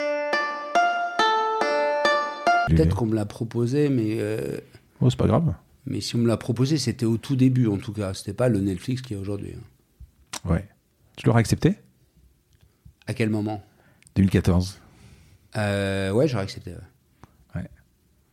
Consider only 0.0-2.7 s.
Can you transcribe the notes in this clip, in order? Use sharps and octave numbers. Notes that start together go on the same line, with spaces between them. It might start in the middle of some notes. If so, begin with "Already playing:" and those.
Already playing: D4
D5
F5
A4
D4
D5
F5